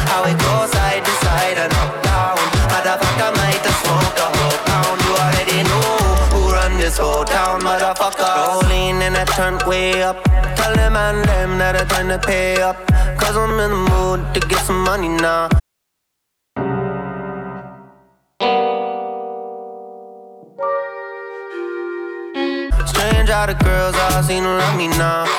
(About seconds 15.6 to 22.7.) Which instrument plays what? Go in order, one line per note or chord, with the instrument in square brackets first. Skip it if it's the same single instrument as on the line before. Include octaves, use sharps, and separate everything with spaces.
[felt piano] C2 C#3 F#3
[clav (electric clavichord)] G3 A#3 B3
[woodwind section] G4 A#4 [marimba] C#5 A#5 D6
[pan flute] F4
[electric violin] C#4 [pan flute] F4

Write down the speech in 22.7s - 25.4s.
Strange how the girls all seem to love me now.